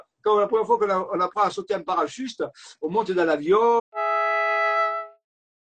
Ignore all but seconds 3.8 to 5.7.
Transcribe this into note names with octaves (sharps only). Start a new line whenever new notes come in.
G#4 E5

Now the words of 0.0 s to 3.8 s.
quand la première fois qu'on on apprend à sauter un parachute, on monte dans l'avion,